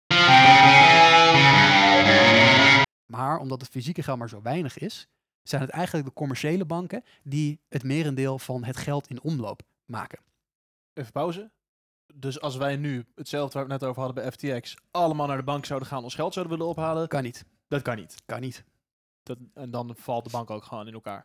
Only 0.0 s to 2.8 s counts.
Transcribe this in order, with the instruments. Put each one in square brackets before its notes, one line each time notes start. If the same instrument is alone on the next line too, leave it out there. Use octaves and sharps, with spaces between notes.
[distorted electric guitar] F3
[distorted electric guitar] C3 [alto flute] G5
[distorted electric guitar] C#3
[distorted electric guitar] C#3 [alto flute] G#5
[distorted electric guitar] E3
C#3
G2
[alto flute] G5
F5
C#5
[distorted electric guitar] G#2 [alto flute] C#5
[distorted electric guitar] A#2
A#2
C3
C#3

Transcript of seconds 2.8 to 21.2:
maar omdat het fysieke geld maar zo weinig is, zijn het eigenlijk de commerciële banken die het merendeel van het geld in omloop maken. Even pauze. Dus als wij nu hetzelfde waar we het net over hadden bij FTX, allemaal naar de bank zouden gaan, ons geld zouden willen ophalen, Kan niet. dat kan niet. Kan niet. Dat, en dan valt de bank ook gewoon in elkaar.